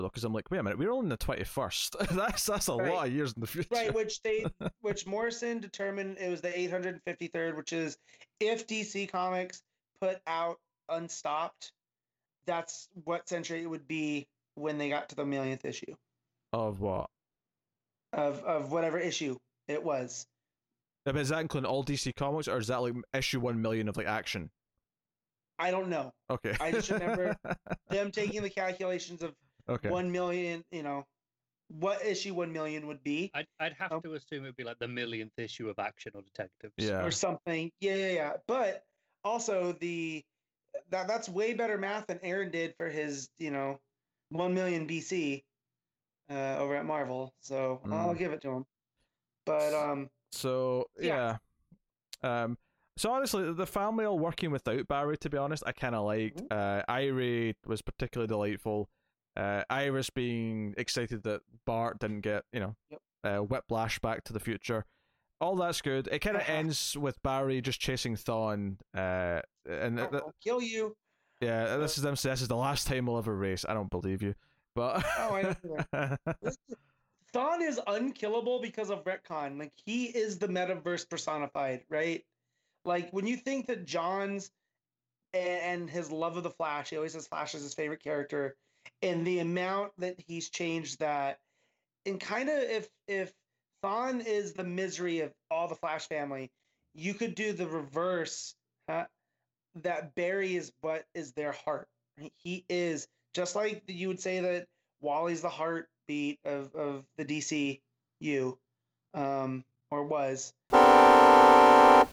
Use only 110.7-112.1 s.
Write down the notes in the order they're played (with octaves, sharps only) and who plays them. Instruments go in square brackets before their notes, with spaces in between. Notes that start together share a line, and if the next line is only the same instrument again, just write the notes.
[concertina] B3 C4 D4 G4 A4 A#4